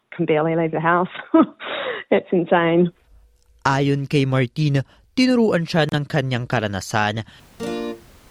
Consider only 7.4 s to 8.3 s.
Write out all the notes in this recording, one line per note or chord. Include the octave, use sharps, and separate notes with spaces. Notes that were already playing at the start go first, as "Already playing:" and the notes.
A#3 D4 F4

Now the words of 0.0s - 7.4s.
can barely leave the house. it's insane. Ayon kay Martina, tinuruan siya ng kanyang karanasan